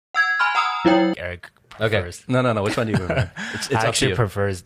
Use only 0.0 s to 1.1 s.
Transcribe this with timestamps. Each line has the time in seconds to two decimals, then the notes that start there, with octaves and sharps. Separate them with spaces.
0.14 F#5 E6 G#6
0.39 G#5 B5 C6 F6
0.55 F#5 A#5 D#6 E6
0.85 F#3 E4 C#5 G5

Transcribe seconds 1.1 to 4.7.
Aric prefers. Okay. No, no, no. Which one do you prefer? It's, it's I up actually you. prefers